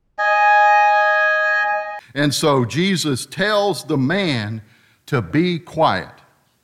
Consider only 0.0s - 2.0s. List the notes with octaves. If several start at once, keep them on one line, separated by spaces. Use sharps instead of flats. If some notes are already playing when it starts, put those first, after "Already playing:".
D#5 G#5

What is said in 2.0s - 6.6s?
And so Jesus tells the man to be quiet,